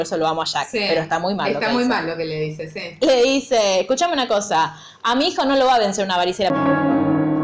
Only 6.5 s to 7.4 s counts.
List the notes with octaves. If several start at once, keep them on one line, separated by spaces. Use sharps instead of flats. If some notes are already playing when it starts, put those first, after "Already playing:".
Already playing: G1 G2 D#3 C#4 C#5
C#4 C#5
G1 G2 D#3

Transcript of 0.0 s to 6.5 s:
eso lo amo a Jack, Sí. pero está muy mal. lo Está que muy dice. mal lo que le dice, sí. Le dice, escúchame una cosa, a mi hijo no lo va a vencer una varicela